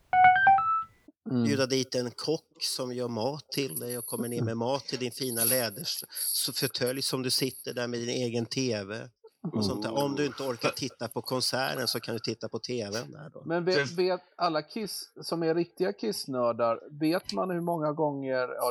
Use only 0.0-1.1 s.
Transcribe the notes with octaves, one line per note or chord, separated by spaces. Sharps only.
F#5
F#5
G6
G5
E6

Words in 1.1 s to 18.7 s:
Mm. bjuda dit en kock som gör mat till dig och kommer ner med mat till din fina läderfåtölj som du sitter där med din egen tv. Och sånt där. Om du inte orkar titta på konserten så kan du titta på tvn där då. Men vet, vet alla Kiss som är riktiga Kiss-nördar, vet man hur många gånger, ja